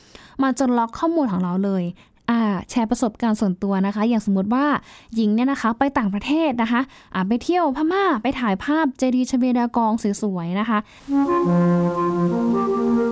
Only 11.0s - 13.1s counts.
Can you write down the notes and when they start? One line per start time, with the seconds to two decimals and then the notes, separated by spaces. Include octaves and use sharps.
11.09 C#4
11.27 F4
11.44 F3
11.95 F4
12.12 F3
12.30 A#3
12.52 G4
12.74 A#3
12.95 A#4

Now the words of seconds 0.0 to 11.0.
มาจนล็อกข้อมูลของเราเลยแชร์ประสบการณ์ส่วนตัวนะคะ อย่างสมมติว่าหญิงเนี่ยนะคะ ไปต่างประเทศนะคะไปเที่ยวพม่าไปถ่ายภาพเจดีย์ชเวดากองสวยๆนะคะ